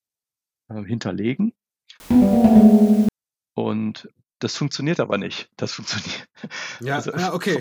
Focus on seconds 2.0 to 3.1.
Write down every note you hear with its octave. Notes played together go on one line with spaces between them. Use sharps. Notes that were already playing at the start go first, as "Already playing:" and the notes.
B3
G3
A#3
A3
G#3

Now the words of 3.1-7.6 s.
Und das funktioniert aber nicht. Das funktioniert. Ja, also, ah, okay.